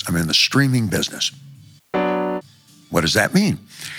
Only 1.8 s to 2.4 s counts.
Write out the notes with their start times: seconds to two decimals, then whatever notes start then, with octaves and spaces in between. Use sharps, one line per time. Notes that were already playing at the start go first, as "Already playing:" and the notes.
1.94 F#3 B3 D4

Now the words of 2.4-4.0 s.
What does that mean?